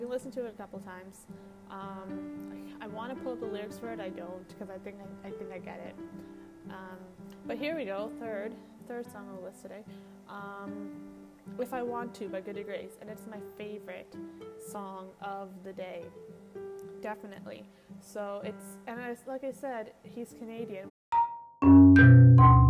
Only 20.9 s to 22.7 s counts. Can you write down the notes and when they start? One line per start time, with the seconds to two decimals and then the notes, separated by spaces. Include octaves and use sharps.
21.12 A#5
21.62 F#2 C#4
21.96 B2 G6
22.38 D2 C6